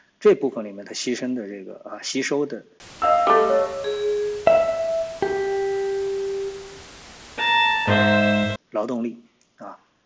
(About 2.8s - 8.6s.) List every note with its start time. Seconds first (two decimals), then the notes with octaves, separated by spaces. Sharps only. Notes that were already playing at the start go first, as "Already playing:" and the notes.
3.02 D#5 F5 E6
3.27 G3 A3
3.50 C#5
3.84 G#4
4.47 E5
5.22 G4
7.37 A5 A#5
7.87 G#2 C5 E5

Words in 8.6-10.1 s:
劳动力啊，